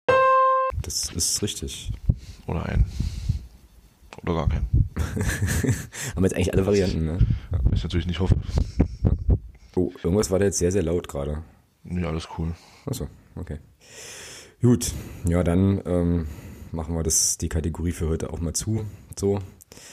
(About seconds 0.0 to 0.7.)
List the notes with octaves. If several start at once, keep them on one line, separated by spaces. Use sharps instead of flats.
C5 C6